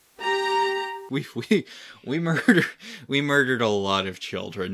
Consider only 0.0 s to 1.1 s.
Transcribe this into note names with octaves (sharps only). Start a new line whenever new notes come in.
G4 A#5